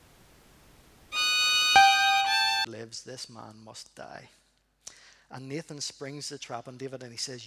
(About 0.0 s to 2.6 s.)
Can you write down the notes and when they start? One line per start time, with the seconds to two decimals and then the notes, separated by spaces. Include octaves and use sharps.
1.14 D#6 F#6
1.76 G5
2.27 A5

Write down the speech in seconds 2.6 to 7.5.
lives, this man must die. And Nathan springs the trap on David and he says,